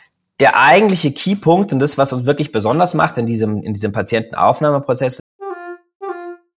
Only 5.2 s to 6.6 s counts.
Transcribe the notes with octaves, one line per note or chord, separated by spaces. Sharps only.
G4
F4
G4
F4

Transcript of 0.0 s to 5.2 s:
der eigentliche Keypunkt und das, was uns wirklich besonders macht in diesem, in diesem Patientenaufnahmeprozess